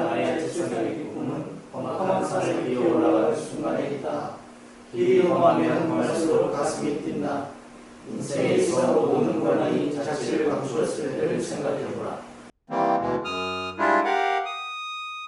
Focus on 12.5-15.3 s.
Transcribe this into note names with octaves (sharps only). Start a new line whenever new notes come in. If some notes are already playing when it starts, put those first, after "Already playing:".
D#3 E3 G3 A#3 C4
D2 B2 E3 G#3
F#2 D#6 F6
G3 G#3 D4 E4 F4
G4 A#4 F5 F#5
D#6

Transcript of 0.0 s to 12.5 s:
나의 최상의 꿈은 험한 산을 위에 올라가는 순간에 있다. 길이 험하면 험할수록 가슴이 뛴다. 인생에서 모든 권한이 자치를 감추었을 때를 생각해보라.